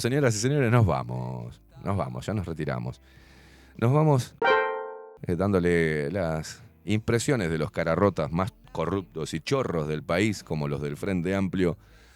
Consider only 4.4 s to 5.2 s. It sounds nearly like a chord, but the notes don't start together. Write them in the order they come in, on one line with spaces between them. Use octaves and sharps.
A#4 G5 C5 A4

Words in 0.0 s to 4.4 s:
señoras y señores, nos vamos. Nos vamos, ya nos retiramos. Nos vamos